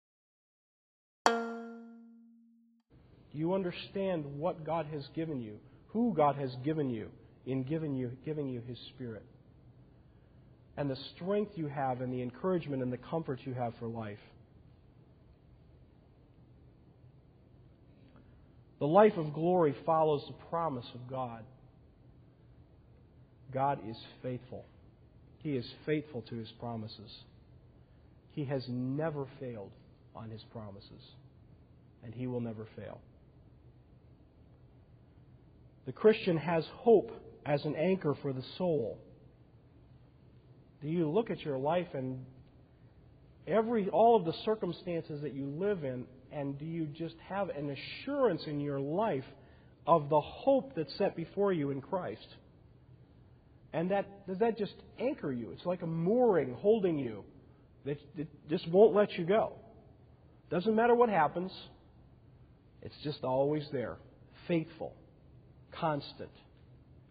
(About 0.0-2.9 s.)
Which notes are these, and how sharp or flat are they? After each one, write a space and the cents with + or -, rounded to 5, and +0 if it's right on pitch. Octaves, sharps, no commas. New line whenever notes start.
A#3 -15